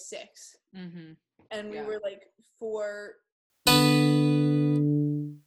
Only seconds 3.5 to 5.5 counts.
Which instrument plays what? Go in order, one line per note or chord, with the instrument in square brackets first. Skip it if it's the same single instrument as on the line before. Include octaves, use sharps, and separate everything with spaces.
[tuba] D3 [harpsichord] B3 B4 A5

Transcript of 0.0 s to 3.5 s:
six. mhm. and we Yeah. were like four